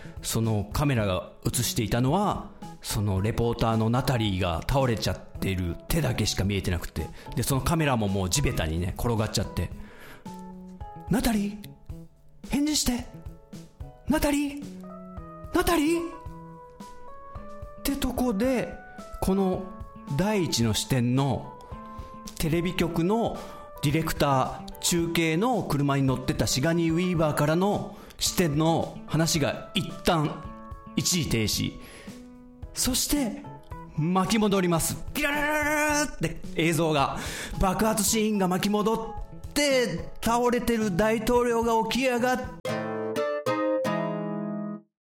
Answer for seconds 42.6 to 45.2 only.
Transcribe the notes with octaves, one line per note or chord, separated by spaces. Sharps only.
A2 D#3 C5
D4 A4
D#4 G#4 C5
E3 G#3 D#4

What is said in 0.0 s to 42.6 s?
そのカメラが映していたのは、そのレポーターのナタリーが倒れちゃってる手だけしか見えてなくて、で、そのカメラももう地べたにね、転がっちゃって、ナタリー返事してナタリーナタリーってとこで、この第一の視点のテレビ局のディレクター、中継の車に乗ってたシガニー・ウィーバーからの視点の話が一旦一時停止。そして、巻き戻ります。ピラララララって映像が、爆発シーンが巻き戻って、倒れてる大統領が起き上がっ